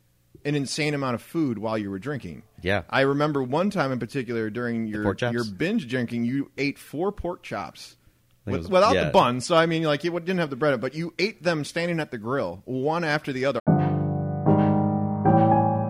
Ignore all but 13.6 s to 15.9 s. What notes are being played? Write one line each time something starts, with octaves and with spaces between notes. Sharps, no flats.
G2 D3 F3 F#5
G#2 D#3 G3
A2 E3 G3 G5
G#5